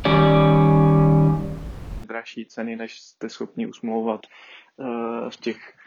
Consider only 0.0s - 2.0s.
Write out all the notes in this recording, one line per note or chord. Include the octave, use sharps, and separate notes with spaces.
D#3 G3 C#4 D5